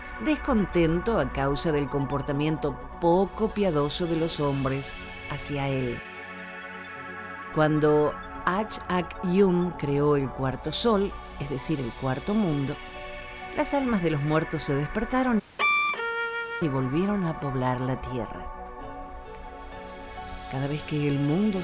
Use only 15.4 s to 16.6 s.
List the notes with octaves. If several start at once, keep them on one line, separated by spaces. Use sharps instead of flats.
D6
A#4